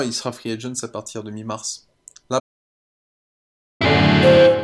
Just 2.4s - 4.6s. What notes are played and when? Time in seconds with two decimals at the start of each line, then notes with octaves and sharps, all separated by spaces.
3.81 F#2 A2 D3 E4 G#4
4.23 C5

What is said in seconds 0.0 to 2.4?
il sera free agent à partir de mi-mars. Là,